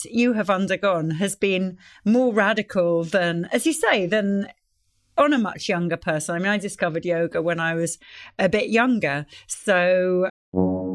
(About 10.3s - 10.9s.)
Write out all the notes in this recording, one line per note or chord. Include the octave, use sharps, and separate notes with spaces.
F#2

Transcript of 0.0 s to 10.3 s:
you have undergone has been more radical than, as you say, than on a much younger person. I mean, I discovered yoga when I was a bit younger, so